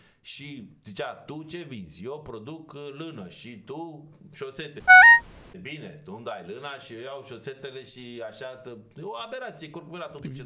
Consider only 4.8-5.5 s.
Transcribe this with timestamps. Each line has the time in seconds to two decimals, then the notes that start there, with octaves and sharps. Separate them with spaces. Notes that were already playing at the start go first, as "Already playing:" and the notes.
4.89 F#5
5.03 A#5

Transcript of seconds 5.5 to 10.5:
Bine, tu îmi dai lâna și eu iau șosetele și așa. tă- E o aberație, că oricum era totul Evident.